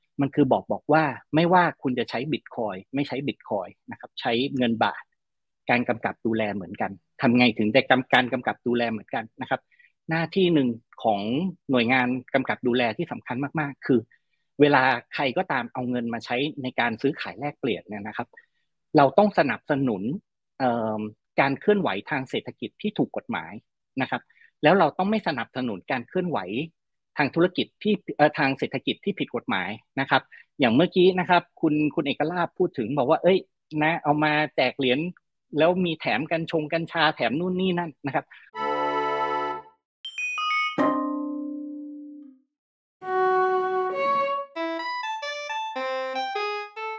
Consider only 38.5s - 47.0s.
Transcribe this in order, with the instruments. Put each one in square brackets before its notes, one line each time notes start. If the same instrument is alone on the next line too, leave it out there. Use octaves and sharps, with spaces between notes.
[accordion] D2 A4 B5
[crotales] G7
D#7
D#6
C#7
[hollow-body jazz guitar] C4 D4 D#5 C6
[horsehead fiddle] F#4
C#5
[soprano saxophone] E4
B5
A5
D5
A5
C4
G5
G#4
A4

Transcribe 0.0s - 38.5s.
มันคือบอกบอกว่าไม่ว่าคุณจะใช้บิตคอยไม่ใช้บิตคอยนะครับ ใช้เงินบาทการกำกับดูแลเหมือนกันทำไงถึงจะกำการกำกับดูแลเหมือนกันนะครับหน้าที่หนึ่งของหน่วยงานกำกับดูแลที่สำคัญมากๆ คือเวลาใครก็ตามเอาเงินมาใช้ในการซื้อขายแลกเปลี่ยนเนี่ยนะครับเราต้องสนับสนุนการเคลื่อนไหวทางเศรษฐกิจที่ถูกกฎหมายนะครับแล้วเราต้องไม่สนับสนุนการเคลื่อนไหวทางธุรกิจที่ทางเศรษฐกิจที่ผิดกฎหมายนะครับอย่างเมื่อกี้นะครับ คุณคุณเอกลาภพูดถึงบอกว่า เอ้ยนะ เอามาแจกเหรียญแล้วมีแถมกันชงกัญชาแถมนู่นนี่นั่นนะครับ